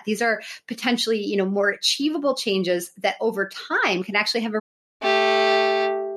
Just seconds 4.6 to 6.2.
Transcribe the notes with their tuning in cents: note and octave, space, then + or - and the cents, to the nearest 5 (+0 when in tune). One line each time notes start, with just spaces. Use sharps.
A3 -5 G4 +0